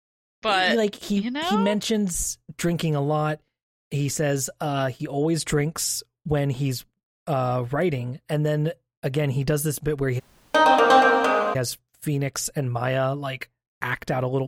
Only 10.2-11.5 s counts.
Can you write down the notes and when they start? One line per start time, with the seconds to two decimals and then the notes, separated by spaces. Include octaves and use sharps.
10.54 D#4
10.66 C4
10.78 A#3
10.90 C4
11.02 A#3
11.24 G#3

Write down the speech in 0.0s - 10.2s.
But like he you he mentions drinking a lot. He says uh he always drinks when he's uh writing and then again he does this bit where he